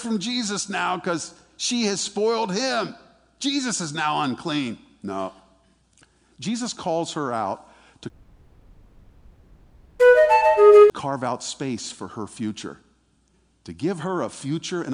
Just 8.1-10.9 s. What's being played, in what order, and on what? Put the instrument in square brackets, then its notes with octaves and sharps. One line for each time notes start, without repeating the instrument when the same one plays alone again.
[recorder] B4
D#5
A5
D#5
G#4
G#4